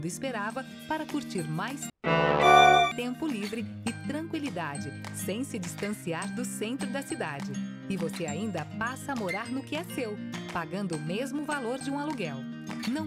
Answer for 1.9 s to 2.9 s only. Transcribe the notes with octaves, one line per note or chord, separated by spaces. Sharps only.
D2 E3
F#4 F5 D6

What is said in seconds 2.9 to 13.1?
tempo livre e tranquilidade, sem se distanciar do centro da cidade. E você ainda passa a morar no que é seu, pagando o mesmo valor de um aluguel. Não